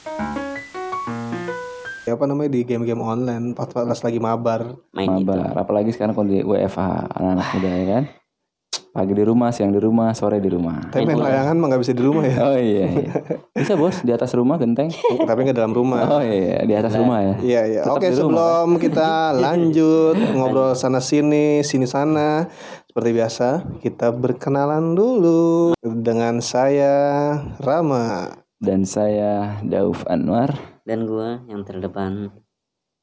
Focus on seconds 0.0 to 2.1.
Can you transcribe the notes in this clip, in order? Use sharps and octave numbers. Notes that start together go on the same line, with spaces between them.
D#4
D2
C#4
B6
F#4
C#6
A#2
F3
B4
G6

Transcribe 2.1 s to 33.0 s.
apa namanya di game-game online pas pas lagi mabar. Main itu. Mabar. Apalagi sekarang kalau di WFH anak-anak muda ya kan. Pagi di rumah, siang di rumah, sore di rumah. Tapi main layangan mah nggak bisa di rumah ya. Oh iya, iya. Bisa bos di atas rumah genteng. Tapi nggak dalam rumah. Oh iya, di atas rumah ya. Iya iya. Tetap Oke di rumah, sebelum kita lanjut ngobrol sana sini sini sana seperti biasa kita berkenalan dulu dengan saya Rama. Dan saya Dauf Anwar. Dan gua yang terdepan